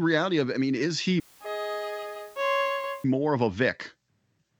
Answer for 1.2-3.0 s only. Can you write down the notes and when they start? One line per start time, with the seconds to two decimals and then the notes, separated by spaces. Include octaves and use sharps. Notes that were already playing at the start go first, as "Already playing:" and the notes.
1.43 G#4 D#5
2.37 C#5 C6